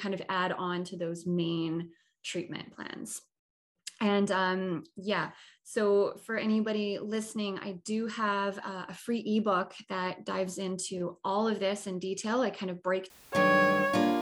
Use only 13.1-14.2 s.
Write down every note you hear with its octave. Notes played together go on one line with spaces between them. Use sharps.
G2 D#3 F#3 A3 C#5
G3 A#3 D4 F4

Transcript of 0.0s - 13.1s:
kind of add on to those main treatment plans. And um, yeah, so for anybody listening, I do have uh, a free ebook that dives into all of this in detail. I kind of break